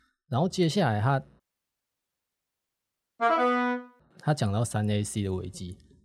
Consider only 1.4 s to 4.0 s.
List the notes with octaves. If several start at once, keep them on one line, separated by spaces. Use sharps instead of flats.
A#3
E4
B3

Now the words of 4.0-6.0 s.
他讲到三 AC 的危机，